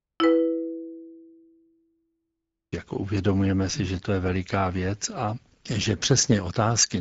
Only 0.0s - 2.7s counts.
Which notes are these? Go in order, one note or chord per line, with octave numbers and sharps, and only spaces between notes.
E4 B4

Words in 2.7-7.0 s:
jako uvědomujeme si, že to je veliká věc a že přesně otázky,